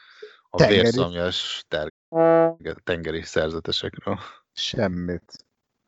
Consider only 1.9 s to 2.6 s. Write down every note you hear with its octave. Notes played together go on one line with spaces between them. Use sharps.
E3